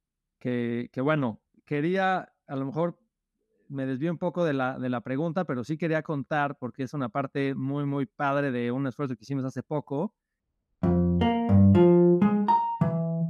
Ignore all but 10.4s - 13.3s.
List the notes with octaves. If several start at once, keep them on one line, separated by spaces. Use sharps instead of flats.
F2
A#3
G2
F3
G#3
A#5
E3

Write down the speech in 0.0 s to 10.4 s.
que, que bueno, quería a lo mejor me desvío un poco de la, de la pregunta, pero sí quería contar porque es una parte muy, muy padre de un esfuerzo que hicimos hace poco